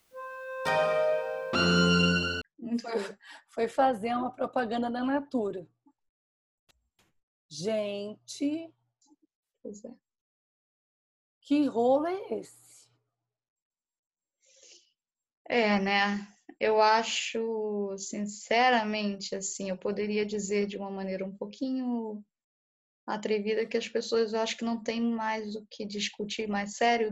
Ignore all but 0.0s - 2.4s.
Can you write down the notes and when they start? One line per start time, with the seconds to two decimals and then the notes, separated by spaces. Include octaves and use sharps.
0.14 C5
0.65 A#4 D#5 G5
1.54 F2 F6 F#6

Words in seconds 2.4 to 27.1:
Muito foi, foi fazer uma propaganda da Natura. Gente. Pois é. Que rolo é esse? É, né? Eu acho, sinceramente, assim, eu poderia dizer de uma maneira um pouquinho atrevida que as pessoas eu acho que não tem mais o que discutir mais sério